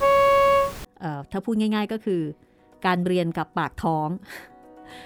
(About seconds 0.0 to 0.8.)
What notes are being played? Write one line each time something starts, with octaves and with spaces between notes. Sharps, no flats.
C#5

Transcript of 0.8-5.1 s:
เอ่อถ้าพูดง่ายๆก็คือการเรียนกับปากท้อง